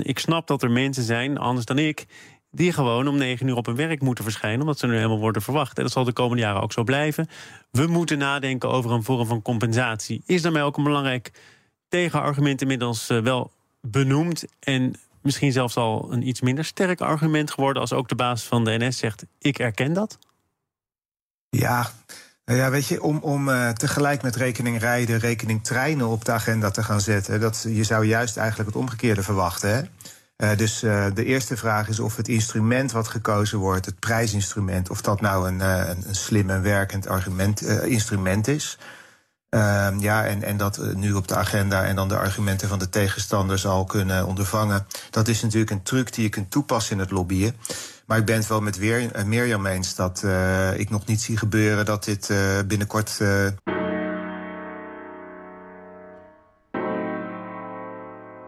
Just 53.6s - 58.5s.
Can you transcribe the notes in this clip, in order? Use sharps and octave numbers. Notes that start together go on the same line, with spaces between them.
F#2 F#3 A3 D#4 F#4
A2 F#3 A3 C4 D#4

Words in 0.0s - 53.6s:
ik snap dat er mensen zijn, anders dan ik... die gewoon om negen uur op hun werk moeten verschijnen, omdat ze nu helemaal worden verwacht. En dat zal de komende jaren ook zo blijven. We moeten nadenken over een vorm van compensatie. Is daarmee ook een belangrijk tegenargument inmiddels eh, wel benoemd en misschien zelfs al een iets minder sterk argument geworden als ook de baas van de NS zegt: ik erken dat? Ja, nou ja, weet je, om, om uh, tegelijk met rekening rijden, rekening treinen op de agenda te gaan zetten, dat, je zou juist eigenlijk het omgekeerde verwachten. Hè? Uh, dus uh, de eerste vraag is of het instrument wat gekozen wordt, het prijsinstrument, of dat nou een, een, een slim en werkend argument, instrument is. Ehm, ja, en, en dat nu op de agenda en dan de argumenten van de tegenstanders al kunnen ondervangen. Dat is natuurlijk een truc die je kunt toepassen in het lobbyen. Maar ik ben het wel met weer, uh, Mirjam eens dat uh, ik nog niet zie gebeuren dat dit uh, binnenkort